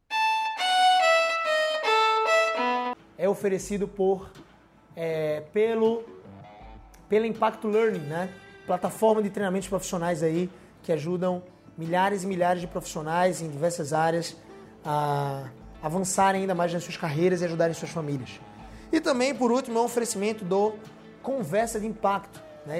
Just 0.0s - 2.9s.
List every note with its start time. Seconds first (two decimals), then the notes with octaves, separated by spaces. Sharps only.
0.10 A5
0.57 F#5
1.01 E5
1.45 D#5
1.84 A4
2.27 E5
2.56 B3